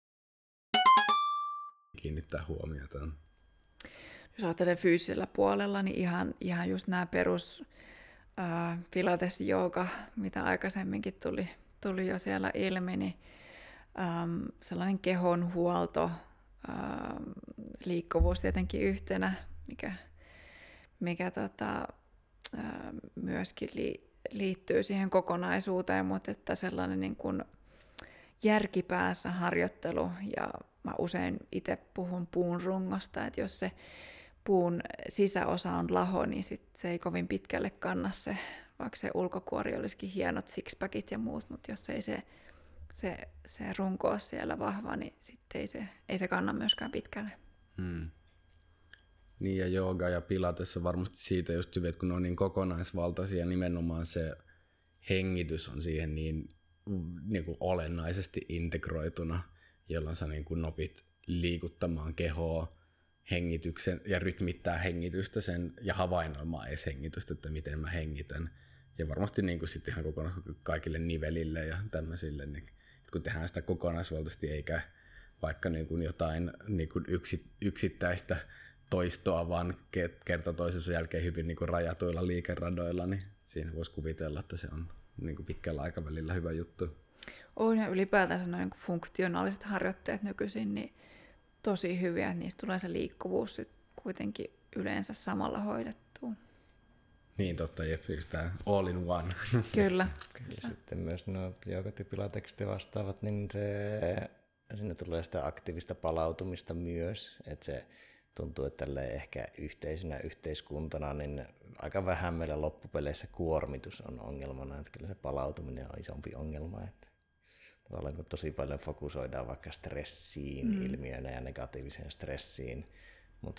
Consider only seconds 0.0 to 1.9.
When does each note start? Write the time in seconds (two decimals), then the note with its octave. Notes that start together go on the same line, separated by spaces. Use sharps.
0.74 F#5
0.86 C6
0.97 G#5
1.09 D6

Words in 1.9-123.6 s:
kiinnittää huomiota? Jos ajattelen fyysisellä puolella, niin ihan, ihan just nämä perus äh, pilates jooga, mitä aikaisemminkin tuli, tuli jo siellä ilmi, niin ähm, sellainen kehon huolto, ähm, liikkuvuus tietenkin yhtenä, mikä, mikä tota, myöskin li, liittyy siihen kokonaisuuteen, mutta että sellainen niin kuin järkipäässä harjoittelu, ja mä usein itse puhun puun rungosta, että jos se puun sisäosa on laho, niin sit se ei kovin pitkälle kanna se, vaikka se ulkokuori olisikin hienot sixpackit ja muut, mutta jos ei se, se, se runko ole siellä vahva, niin sitten ei se, ei se kanna myöskään pitkälle. Hmm. Niin ja jooga ja pilates on varmasti siitä just hyvä, että kun ne on niin kokonaisvaltaisia, nimenomaan se hengitys on siihen niin, niin kuin olennaisesti integroituna, jolloin sä niin kuin nopit liikuttamaan kehoa, hengityksen ja rytmittää hengitystä sen ja havainnoimaan edes hengitystä, että miten mä hengitän. Ja varmasti niin kuin sitten ihan kokonaan kaikille nivelille ja tämmöisille, niin kun tehdään sitä kokonaisvaltaisesti eikä vaikka niin kuin jotain niin kuin yksittäistä toistoa, vaan kerta toisensa jälkeen hyvin niin kuin rajatuilla liikeradoilla, niin siinä voisi kuvitella, että se on niin kuin pitkällä aikavälillä hyvä juttu. On ja ylipäätänsä noin funktionaaliset harjoitteet nykyisin, niin tosi hyviä, että niistä tulee se liikkuvuus sit kuitenkin yleensä samalla hoidettua. Niin totta, jep, tämä all in one. Kyllä. Kyllä sitten myös nuo joogatypilatekstit vastaavat, niin se, sinne tulee sitä aktiivista palautumista myös, että se tuntuu, että tälle ehkä yhteisönä, yhteiskuntana, niin aika vähän meillä loppupeleissä kuormitus on ongelmana, että kyllä se palautuminen on isompi ongelma. Että tavallaan kun tosi paljon fokusoidaan vaikka stressiin mm. ilmiönä ja negatiiviseen stressiin, mutta